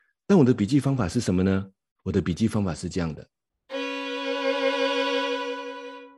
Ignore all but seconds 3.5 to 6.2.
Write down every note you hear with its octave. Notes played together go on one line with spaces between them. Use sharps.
C#4 B4